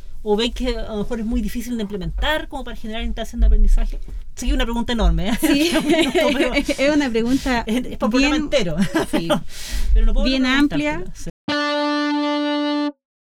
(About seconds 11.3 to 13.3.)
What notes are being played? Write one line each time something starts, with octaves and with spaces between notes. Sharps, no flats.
D4 D5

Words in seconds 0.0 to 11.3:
o ven que a lo mejor es muy difícil de implementar como para generar instancias de aprendizaje. Sí, que una pregunta enorme. ¿eh? Sí, es una pregunta es, es para bien, entero. sí, Pero no puedo bien amplia sí.